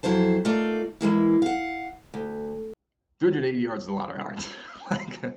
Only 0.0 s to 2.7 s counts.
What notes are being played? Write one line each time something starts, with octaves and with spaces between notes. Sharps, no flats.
F2 F#3 E4 C5 A5
A3 A#3 D#4 F4 D5
E3 G#3 A#3 E4
F5 F#5
D2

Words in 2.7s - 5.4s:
380 yards is a lot of yards. like